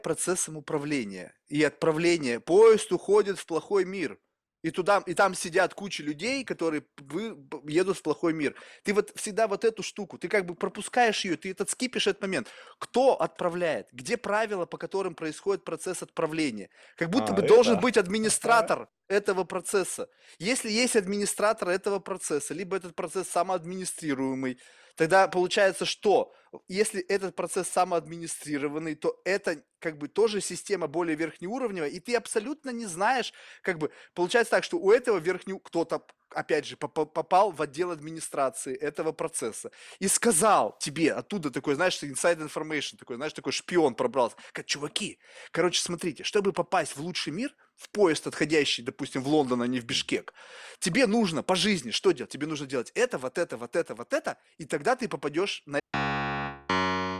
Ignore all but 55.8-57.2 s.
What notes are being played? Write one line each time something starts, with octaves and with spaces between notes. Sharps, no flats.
C#2
F#2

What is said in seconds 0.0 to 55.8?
процессом управления и отправления? Поезд уходит в плохой мир. И туда, и там сидят куча людей, которые вы- едут в плохой мир. Ты вот всегда вот эту штуку, ты как бы пропускаешь ее, ты этот скипишь этот момент. Кто отправляет? Где правила, по которым происходит процесс отправления? Как будто А, бы должен это? быть администратор этого процесса. Если есть администратор этого процесса, либо этот процесс самоадминистрируемый, тогда получается, что если этот процесс самоадминистрированный, то это как бы тоже система более верхнеуровневая, и ты абсолютно не знаешь, как бы получается так, что у этого верхнего кто-то опять же попа- попал в отдел администрации этого процесса и сказал тебе оттуда такой, знаешь, inside information, такой, знаешь, такой шпион пробрался, как чуваки, короче, смотрите, чтобы попасть в лучший мир, в поезд, отходящий, допустим, в Лондон, а не в Бишкек, тебе нужно по жизни что делать? Тебе нужно делать это, вот это, вот это, вот это, и тогда ты попадешь на